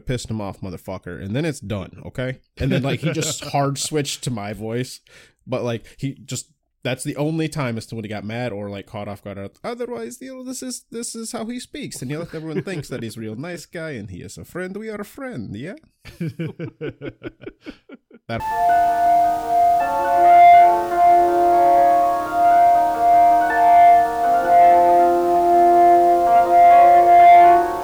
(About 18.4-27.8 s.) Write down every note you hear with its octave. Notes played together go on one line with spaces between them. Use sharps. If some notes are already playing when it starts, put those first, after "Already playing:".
Already playing: A5
A#3
D#4 F#5
A#3
D#4 F#5
D#4
A#3
D#4
C#4 A5
F4
F#5
F4
D#5
F5
F4
A3 F#5
A3
F4
C#4
D#4 F5
A3
C#5
D#4
C#5
D#4
D#4 D#5
D#4
F5
D#4
F5
F#5
D#4
D#4
A#3
D#4
D#4
F#5
A#3 A5
A#3
A#3
A#3
C4 F#5
F5
F3 F#5
C4 A5
F3
D#5
C4 F5
F3
F3 D#5
C4
A#3
F4
F4
A#3
F5
F4 D#5
F4
C#5
F4
F4
A#3
A3 F4
D#4
F#4
D#4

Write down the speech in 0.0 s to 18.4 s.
pissed him off, motherfucker, and then it's done, okay? And then like he just hard switched to my voice, but like he just that's the only time as to when he got mad or like caught off guard. Otherwise, you know, this is this is how he speaks, and you know, everyone thinks that he's a real nice guy and he is a friend. We are a friend, yeah. That